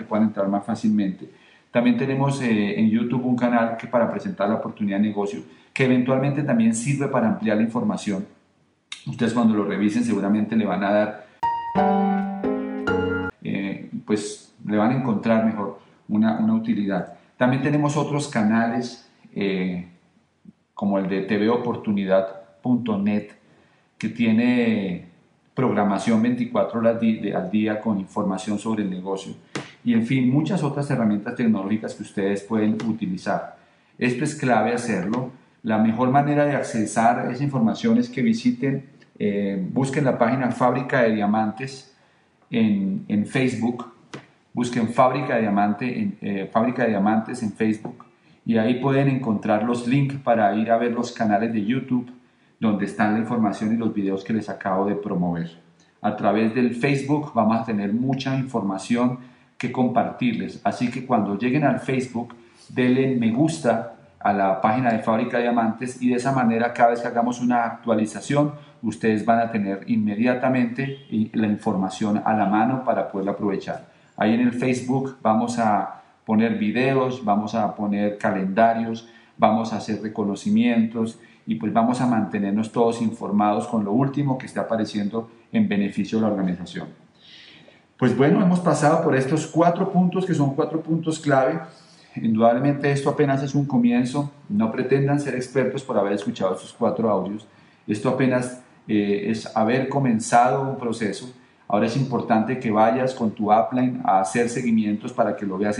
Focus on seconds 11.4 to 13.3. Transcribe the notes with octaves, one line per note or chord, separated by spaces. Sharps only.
A#5
G3 A3 D5 F#5 G5
G#3 C4
F#2 A3 F6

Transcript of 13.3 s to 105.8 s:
eh, pues le van a encontrar mejor una, una utilidad. También tenemos otros canales eh, como el de tvoportunidad.net que tiene programación 24 horas al día con información sobre el negocio y en fin, muchas otras herramientas tecnológicas que ustedes pueden utilizar. Esto es clave hacerlo. La mejor manera de accesar esa información es que visiten, eh, busquen la página Fábrica de Diamantes en, en Facebook, busquen Fábrica de, Diamante en, eh, Fábrica de Diamantes en Facebook y ahí pueden encontrar los links para ir a ver los canales de YouTube donde están la información y los videos que les acabo de promover. A través del Facebook vamos a tener mucha información que compartirles. Así que cuando lleguen al Facebook, denle me gusta a la página de Fábrica de Diamantes y de esa manera cada vez que hagamos una actualización, ustedes van a tener inmediatamente la información a la mano para poderla aprovechar. Ahí en el Facebook vamos a poner videos, vamos a poner calendarios, vamos a hacer reconocimientos y pues vamos a mantenernos todos informados con lo último que está apareciendo en beneficio de la organización. Pues bueno, hemos pasado por estos cuatro puntos que son cuatro puntos clave. Indudablemente esto apenas es un comienzo. No pretendan ser expertos por haber escuchado estos cuatro audios. Esto apenas eh, es haber comenzado un proceso. Ahora es importante que vayas con tu upline a hacer seguimientos para que lo veas